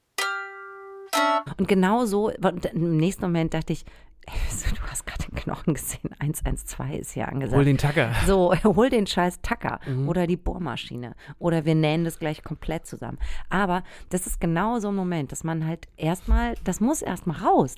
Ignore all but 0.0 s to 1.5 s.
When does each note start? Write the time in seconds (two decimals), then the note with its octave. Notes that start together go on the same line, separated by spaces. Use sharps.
0.18 G4 F6
1.13 C#4 D4 E5